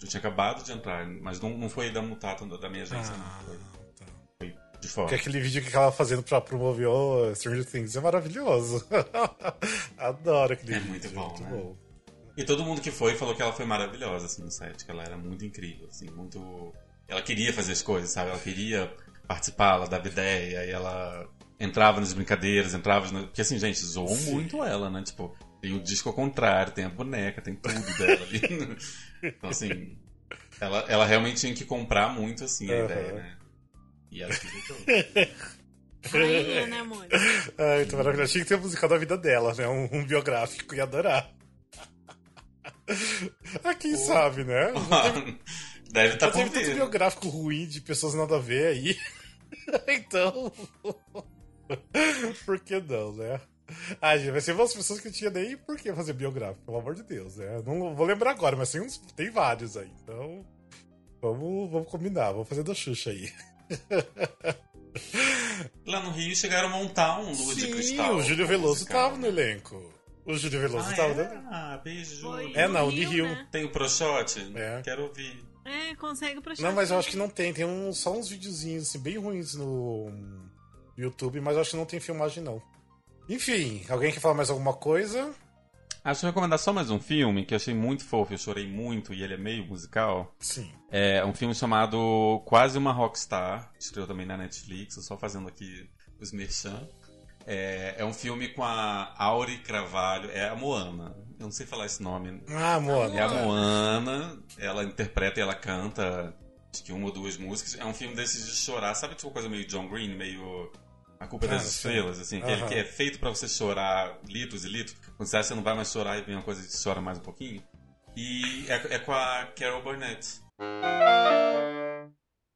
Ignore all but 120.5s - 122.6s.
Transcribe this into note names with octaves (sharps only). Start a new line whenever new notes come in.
G#2
F3 F#5
E5
A#3 F5
D#5
D4 E5
D3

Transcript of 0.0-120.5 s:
Eu tinha acabado de entrar, mas não, não foi da Mutata da minha agência, ah, não. Foi, tá. foi de fora. Porque aquele vídeo que ela fazendo pra promover o Stranger Things é maravilhoso. Adoro aquele é vídeo. Muito bom, muito né? bom. E todo mundo que foi falou que ela foi maravilhosa, assim, no set, que ela era muito incrível, assim, muito... Ela queria fazer as coisas, sabe? Ela queria participar, ela dava ideia, e ela entrava nas brincadeiras, entrava... No... Porque, assim, gente, zoou Sim. muito ela, né? Tipo, tem o disco ao contrário, tem a boneca, tem tudo dela ali. então, assim, ela, ela realmente tinha que comprar muito, assim, a uhum. ideia, né? E ela. Rainha, né, amor? Ai, tô maravilhoso. Tinha que ter a musical da vida dela, né? Um, um biográfico, ia adorar. ah, quem sabe, né? Deve estar tá por Teve tanto biográfico ruim de pessoas nada a ver aí. então... por que não, né? Ah, gente, vai ser umas pessoas que eu tinha nem por que fazer biográfico, pelo amor de Deus. Né? Não vou lembrar agora, mas tem, uns, tem vários aí. Então, vamos, vamos combinar, vamos fazer da Xuxa aí. Lá no Rio chegaram a montar um Lua Sim, de Cristal. o Júlio Veloso musical. tava no elenco. O Júlio Veloso Ah, tava é? elenco. Ah, beijo, Foi. É, não, de Rio. né? Tem o Proshot? É. Quero ouvir. É, consegue pro Não, mas eu acho que não tem. Tem um, só uns videozinhos assim, bem ruins no YouTube, mas eu acho que não tem filmagem, não. Enfim, alguém quer falar mais alguma coisa? Acho que eu recomendar só mais um filme que eu achei muito fofo, eu chorei muito e ele é meio musical. Sim. É um filme chamado Quase uma Rockstar, estreou também na Netflix, eu só fazendo aqui os merchan. É, é um filme com a Auri Cravalho, é a Moana, eu não sei falar esse nome. Ah, Moana. É a Moana, ela interpreta e ela canta, acho que uma ou duas músicas. É um filme desses de chorar, sabe tipo coisa meio John Green, meio A Culpa é das Ah, sim. Estrelas, assim, aquele Aham. que é feito pra você chorar litros e litros. Quando você acha que você não vai mais chorar e vem uma coisa que chora mais um pouquinho. E é, é com a Carol Burnett.